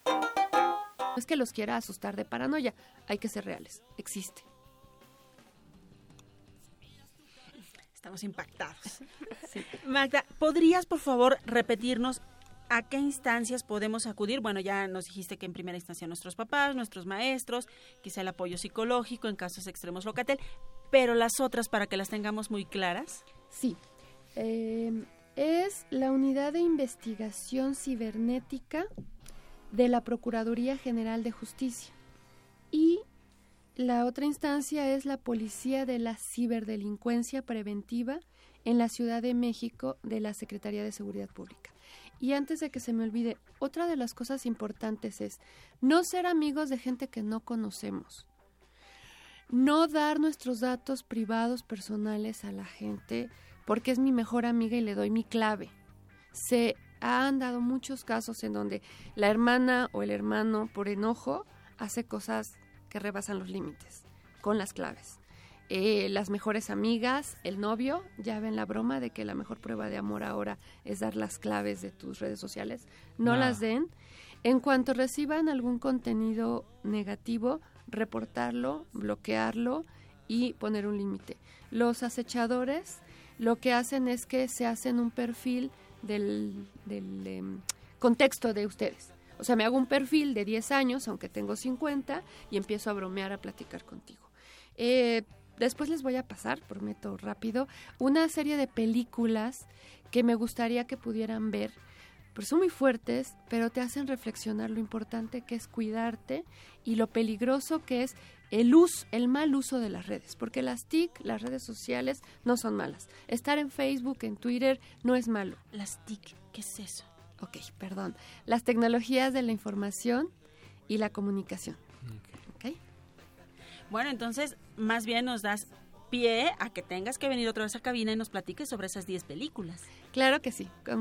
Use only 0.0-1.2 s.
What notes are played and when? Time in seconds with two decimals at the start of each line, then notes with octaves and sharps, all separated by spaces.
0.06 D#3 G3 A#3 C5
0.22 A#4
0.37 G4
0.53 F3 C4 F4 G#4
0.99 G3 C4